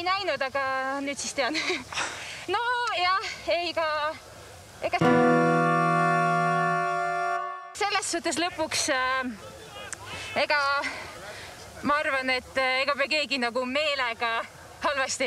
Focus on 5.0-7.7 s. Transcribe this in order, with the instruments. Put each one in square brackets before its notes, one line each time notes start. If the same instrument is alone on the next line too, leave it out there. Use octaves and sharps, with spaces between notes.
[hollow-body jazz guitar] E3 B3 [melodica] F#4 D5 F5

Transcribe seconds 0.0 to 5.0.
näinud, aga nüüd siis tean. Nojah, ei ka, ega